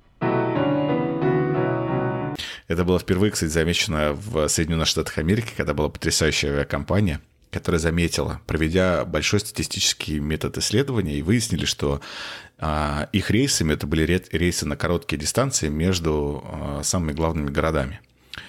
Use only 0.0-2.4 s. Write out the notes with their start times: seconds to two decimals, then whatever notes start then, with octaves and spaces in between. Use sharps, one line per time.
0.21 B2 F#3 A3 E4 G4
0.55 G2 D3 G3 C#4
0.88 C#3 E3 B3
1.21 D2 C#3 E3 B3 F#4
1.54 B2 F#3 C#4 E4
1.88 C#2 B2 F#3 C#4
2.20 D3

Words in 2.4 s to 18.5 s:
Это было впервые, кстати, замечено в Соединенных Штатах Америки, когда была потрясающая авиакомпания– которая заметила, проведя большой статистический метод исследования, и выяснили, что а, их рейсами, это были рейсы на короткие дистанции между а, самыми главными городами.